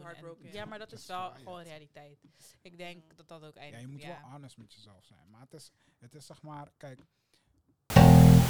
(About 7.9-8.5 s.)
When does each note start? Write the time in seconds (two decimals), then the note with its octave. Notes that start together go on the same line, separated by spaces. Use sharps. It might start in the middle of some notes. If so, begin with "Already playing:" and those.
7.96 E1